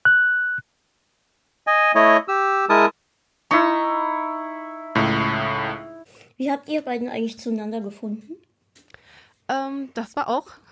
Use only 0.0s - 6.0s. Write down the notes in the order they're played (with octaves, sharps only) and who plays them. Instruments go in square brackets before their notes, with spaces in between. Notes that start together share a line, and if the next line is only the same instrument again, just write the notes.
[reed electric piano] F#6
[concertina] D#5 G#5
A3 E4 C#5 D#5
G4 E6
G#3 E4 A#4 A5 D#6
[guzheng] D#4 [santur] E4 C#6
[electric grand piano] C#2 A2